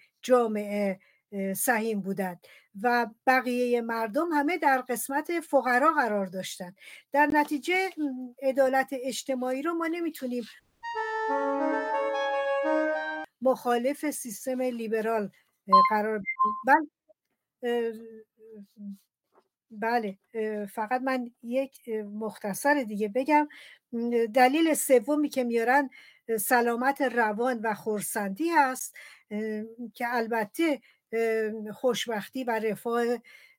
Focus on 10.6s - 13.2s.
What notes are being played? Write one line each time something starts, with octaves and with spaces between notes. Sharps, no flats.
A#5
A4
C#4
D#4
A4
C#5
G#5
C#5
C#5
D#4
G5